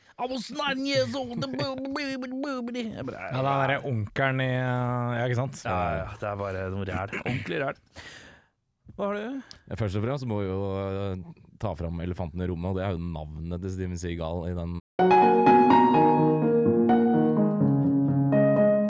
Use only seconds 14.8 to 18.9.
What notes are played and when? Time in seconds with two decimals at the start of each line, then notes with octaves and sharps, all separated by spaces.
14.99 F#3 F#5
15.11 G#5
15.22 A#3 G#5
15.46 B2 G#5
15.70 B2 A#5
15.94 D#3 G#5
16.17 D#3
16.42 A#3
16.66 A#2
16.89 A#3 F#5
17.14 D#3
17.37 G#3
17.60 C#3
17.84 C#3
18.08 C#3
18.32 G#3 D#5
18.56 G#3 D#5